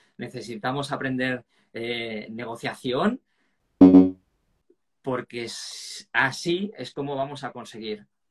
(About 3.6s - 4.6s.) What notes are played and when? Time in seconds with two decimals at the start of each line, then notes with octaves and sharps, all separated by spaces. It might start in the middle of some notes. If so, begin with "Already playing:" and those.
3.81 F#2
3.94 F#2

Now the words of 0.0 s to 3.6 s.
necesitamos aprender eh, negociación,